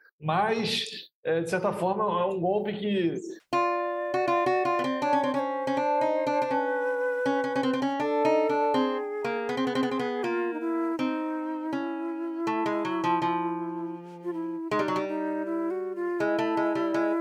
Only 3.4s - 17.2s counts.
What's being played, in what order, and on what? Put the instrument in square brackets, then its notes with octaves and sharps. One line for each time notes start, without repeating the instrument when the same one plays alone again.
[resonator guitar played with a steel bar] F4 [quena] D5
[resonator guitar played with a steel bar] F#4
F4
F#4
F4
B3
C4
[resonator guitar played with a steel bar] D4 [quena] C#5
[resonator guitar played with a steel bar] C#4
C4
[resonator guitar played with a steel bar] C#4 [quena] C#5
[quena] C5
[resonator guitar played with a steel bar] C#4
D4
D#4
D4
D4
[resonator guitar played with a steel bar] C#4 [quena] B4
[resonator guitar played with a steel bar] C#4
C#4
C#4
C4
C4
C#4
[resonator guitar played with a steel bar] D4 [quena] A4
[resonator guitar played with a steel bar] D#4
D4
[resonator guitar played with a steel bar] C4 [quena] G#4
[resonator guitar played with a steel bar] A#3
B3
C4
B3
C4
B3
C4
B3
[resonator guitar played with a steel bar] A#3 [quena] F4
[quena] D#4
E4
[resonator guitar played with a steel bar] C4 [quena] D#4
[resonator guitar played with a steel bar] C#4 [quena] E4
[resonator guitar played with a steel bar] A3
G#3
F#3
F3
F3
[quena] F4
E4
[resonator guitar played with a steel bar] G#3 [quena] D#4
[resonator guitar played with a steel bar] G3
F#3
G3
[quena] D#4
E4
F#4
F4
[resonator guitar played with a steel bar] G#3 [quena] E4
[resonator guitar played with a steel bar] A3
G#3
G3
G#3